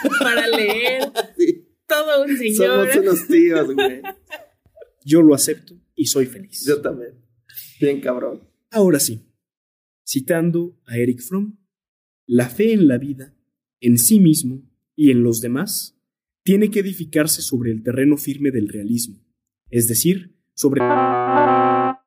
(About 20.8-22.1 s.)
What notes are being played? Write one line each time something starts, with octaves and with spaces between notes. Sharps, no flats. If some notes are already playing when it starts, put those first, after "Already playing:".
Already playing: B2
D4
C4
B3
C4
D4
C4